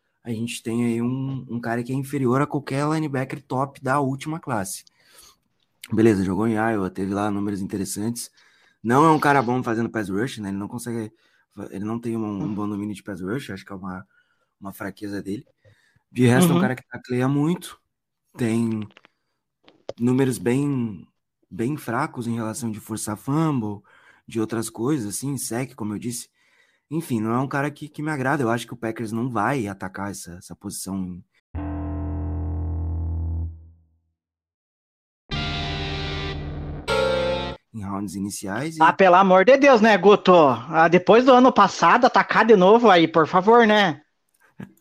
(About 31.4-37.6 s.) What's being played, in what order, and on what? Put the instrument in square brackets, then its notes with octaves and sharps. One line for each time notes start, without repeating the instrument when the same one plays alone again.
[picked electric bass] E2 D4
[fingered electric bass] E1 D2 D3 [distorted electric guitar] G4 F5
[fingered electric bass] C2 [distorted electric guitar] F3 [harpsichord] C#4 A4 A#4 [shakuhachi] C5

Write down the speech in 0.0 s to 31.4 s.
a gente tem aí um, um cara que é inferior a qualquer linebacker top da última classe. Beleza, jogou em Iowa, teve lá números interessantes. Não é um cara bom fazendo pass rush, né? Ele não consegue, ele não tem um, um bom domínio de pass rush, acho que é uma, uma fraqueza dele. De resto, é um Uhum. cara que tacleia muito, tem números bem, bem fracos em relação de forçar fumble, de outras coisas, assim, sec, como eu disse. Enfim, não é um cara que, que me agrada. Eu acho que o Packers não vai atacar essa, essa posição em,